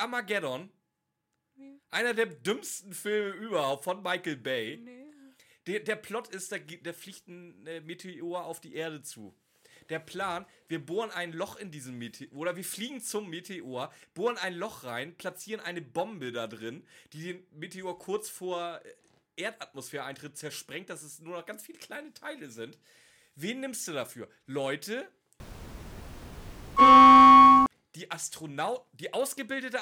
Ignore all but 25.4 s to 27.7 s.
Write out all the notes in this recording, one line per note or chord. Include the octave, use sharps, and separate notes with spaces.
C4 C#6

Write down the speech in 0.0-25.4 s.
Armageddon? Einer der dümmsten Filme überhaupt von Michael Bay. Nee. Der, der Plot ist, da, da fliegt ein äh, Meteor auf die Erde zu. Der Plan, wir bohren ein Loch in diesem Meteor, oder wir fliegen zum Meteor, bohren ein Loch rein, platzieren eine Bombe da drin, die den Meteor kurz vor äh, Erdatmosphäre-Eintritt zersprengt, dass es nur noch ganz viele kleine Teile sind. Wen nimmst du dafür? Leute,